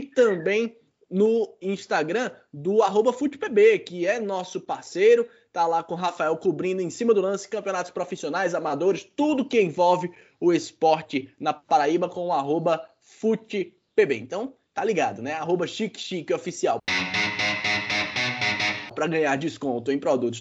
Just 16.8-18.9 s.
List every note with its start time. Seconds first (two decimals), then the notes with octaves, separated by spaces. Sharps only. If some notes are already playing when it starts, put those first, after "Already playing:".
16.89 F#2
17.14 G#2
17.40 G#2
17.65 G#2
17.91 G#2
18.17 B2
18.42 G#2
18.61 G#2